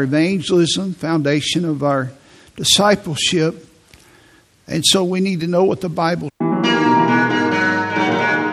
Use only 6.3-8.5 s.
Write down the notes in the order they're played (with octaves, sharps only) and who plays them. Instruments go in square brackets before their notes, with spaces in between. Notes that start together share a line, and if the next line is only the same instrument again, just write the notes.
[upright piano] E3
F#3
[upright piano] E3 [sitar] A#3
[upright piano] D#3
B2
E3
[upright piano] B2 [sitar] G#3
[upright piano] G#2 [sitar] A#3
[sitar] F#3
G#3
[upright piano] G#2 [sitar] F#3
[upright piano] A#2
[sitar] F#3
G#3
[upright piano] D#3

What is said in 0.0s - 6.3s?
evangelism, foundation of our discipleship. And so we need to know what the Bible